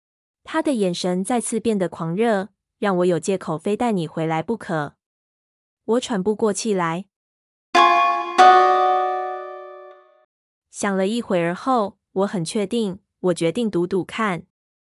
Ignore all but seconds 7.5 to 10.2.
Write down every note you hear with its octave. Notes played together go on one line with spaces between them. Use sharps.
F4 G#5 C#6
F#4 D5 D#5